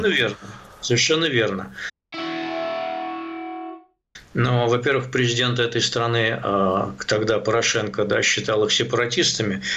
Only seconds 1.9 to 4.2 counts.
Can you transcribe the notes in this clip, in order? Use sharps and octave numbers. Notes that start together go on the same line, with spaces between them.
E4 F#4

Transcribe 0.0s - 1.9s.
долго... верно. Совершенно верно.